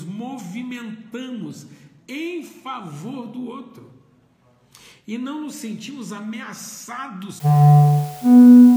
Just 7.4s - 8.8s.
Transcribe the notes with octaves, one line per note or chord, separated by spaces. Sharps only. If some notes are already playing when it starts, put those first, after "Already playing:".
D3
B3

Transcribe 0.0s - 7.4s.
movimentamos em favor do outro. E não nos sentimos ameaçados